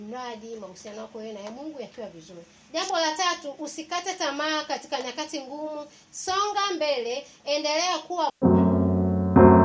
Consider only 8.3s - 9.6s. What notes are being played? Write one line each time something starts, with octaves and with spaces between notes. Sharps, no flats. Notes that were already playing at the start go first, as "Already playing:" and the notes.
F#2 F#3 A3 C4
F#2 F#3 A3 C4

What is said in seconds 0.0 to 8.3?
mradi mahusiano yako wewe na mungu yakiwa vizuri jambo la tatu usikate tamaa katika nyakati ngumu. Songa mbele endelea kuwa